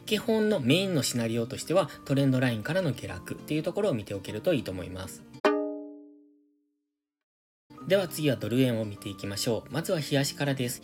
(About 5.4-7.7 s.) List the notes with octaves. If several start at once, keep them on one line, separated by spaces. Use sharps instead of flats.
D4 G#4 D#5